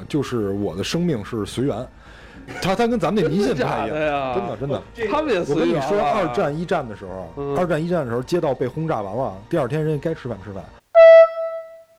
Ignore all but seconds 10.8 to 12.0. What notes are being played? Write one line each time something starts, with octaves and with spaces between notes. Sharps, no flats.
E5